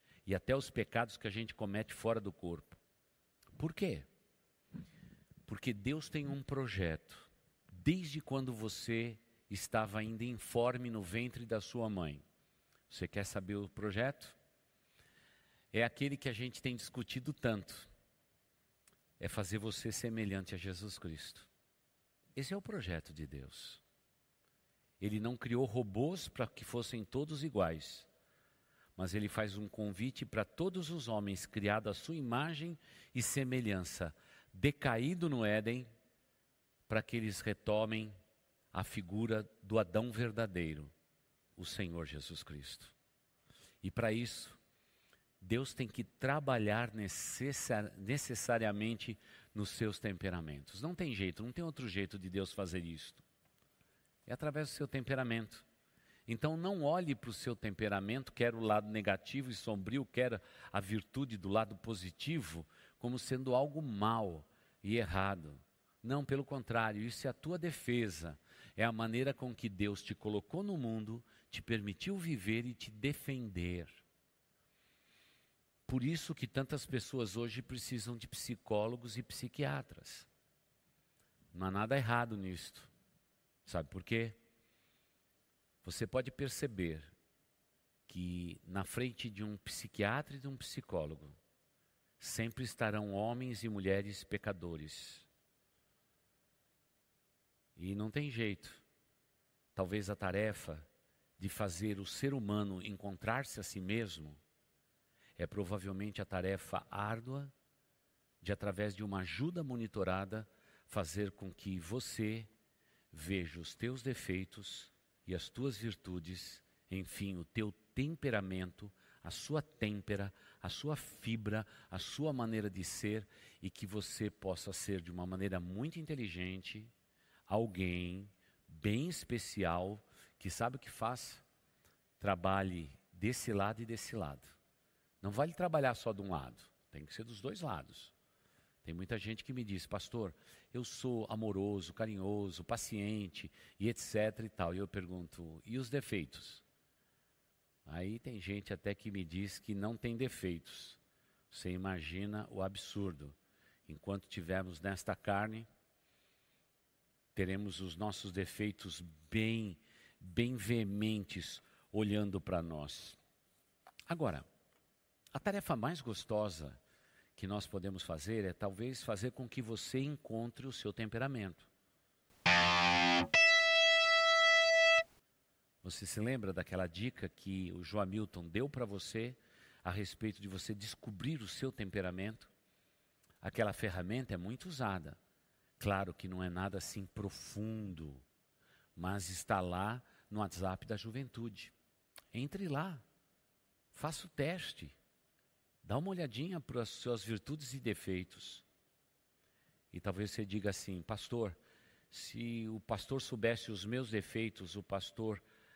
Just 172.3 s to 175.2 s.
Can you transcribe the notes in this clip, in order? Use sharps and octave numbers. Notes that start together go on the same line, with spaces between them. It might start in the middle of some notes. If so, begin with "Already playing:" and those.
F2
E5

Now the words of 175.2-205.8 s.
Você se lembra daquela dica que o João Milton deu para você a respeito de você descobrir o seu temperamento? Aquela ferramenta é muito usada. Claro que não é nada assim profundo, mas está lá no WhatsApp da juventude. Entre lá, faça o teste, dá uma olhadinha para as suas virtudes e defeitos. E talvez você diga assim, pastor, se o pastor soubesse os meus defeitos, o pastor